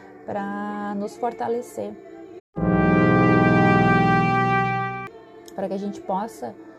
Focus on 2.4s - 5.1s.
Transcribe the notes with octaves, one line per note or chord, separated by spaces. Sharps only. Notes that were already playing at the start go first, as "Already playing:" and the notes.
B1 G#2 E3 G4